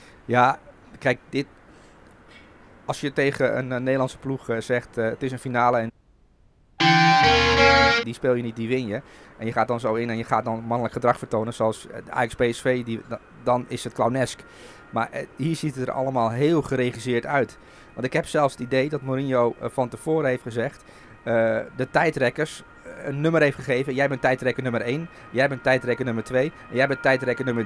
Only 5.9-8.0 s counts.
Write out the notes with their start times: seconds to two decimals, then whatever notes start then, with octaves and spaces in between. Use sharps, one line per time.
6.81 D3 E3 G5
7.24 D#2 B2 C#4 F4 A#4
7.57 A#3 C#4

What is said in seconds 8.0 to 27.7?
die speel je niet, die win je. En je gaat dan zo in en je gaat dan mannelijk gedrag vertonen zoals Ajax PSV, die, dan is het clownesk. Maar hier ziet het er allemaal heel geregisseerd uit. Want ik heb zelfs het idee dat Mourinho van tevoren heeft gezegd, de tijdrekkers een nummer heeft gegeven. Jij bent tijdrekker nummer 1, jij bent tijdrekker nummer 2, en jij bent tijdrekker nummer